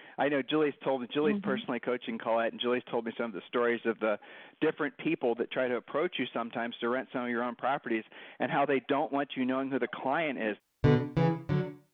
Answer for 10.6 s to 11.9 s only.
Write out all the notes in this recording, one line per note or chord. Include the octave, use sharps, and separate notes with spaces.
B2 D3
C#3 E3
D3 F#3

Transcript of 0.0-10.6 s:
I know Julie's told me Julie's mm-hmm. personally coaching Colette, and Julie's told me some of the stories of the different people that try to approach you sometimes to rent some of your own properties, and how they don't want you knowing who the client is.